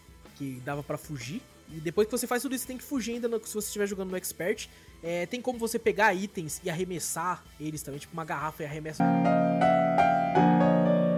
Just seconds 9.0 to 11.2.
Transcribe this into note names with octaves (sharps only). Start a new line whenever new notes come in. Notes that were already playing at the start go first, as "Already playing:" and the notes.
Already playing: C#3 F3 A#3 F5 G5
D#5 F5
E5 F#5
F5 G5
D3 F3 A#3 F#5 G#5
C#5 D#5
D5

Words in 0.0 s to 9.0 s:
que dava para fugir. E depois que você faz tudo isso, tem que fugir ainda se você estiver jogando no Expert. É, tem como você pegar itens e arremessar eles também, tipo uma garrafa e arremessa